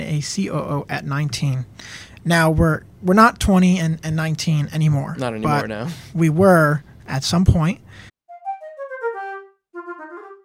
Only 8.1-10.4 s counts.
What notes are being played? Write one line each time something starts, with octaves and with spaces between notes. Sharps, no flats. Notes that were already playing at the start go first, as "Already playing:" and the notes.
F5
G5
D#5
C#5
C5
A#4
G4
F4
F4
D#4
F4
G#4
G4